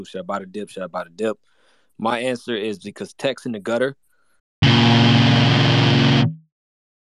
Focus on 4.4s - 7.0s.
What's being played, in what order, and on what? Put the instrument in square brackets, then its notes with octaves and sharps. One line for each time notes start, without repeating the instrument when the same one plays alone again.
[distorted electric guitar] A#2 C#3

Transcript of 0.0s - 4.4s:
Should I buy the dip? Should I buy the dip? My answer is because text in the gutter.